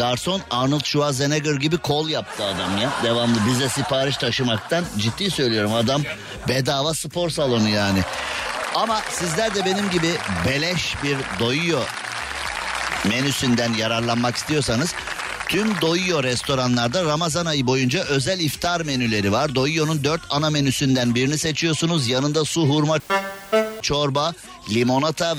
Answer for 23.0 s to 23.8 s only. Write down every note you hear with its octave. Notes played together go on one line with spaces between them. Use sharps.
G3
A3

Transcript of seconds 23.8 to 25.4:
çorba, limonata